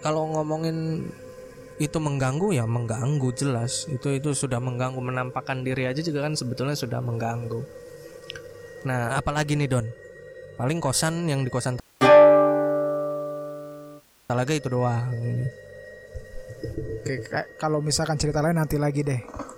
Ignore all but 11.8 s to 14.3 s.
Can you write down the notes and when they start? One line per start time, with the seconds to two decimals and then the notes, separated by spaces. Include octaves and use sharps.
12.01 D3 D4 G4 B4 D5 G#5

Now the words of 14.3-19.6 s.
Talaga itu doang Oke, kalau misalkan cerita lain nanti lagi deh.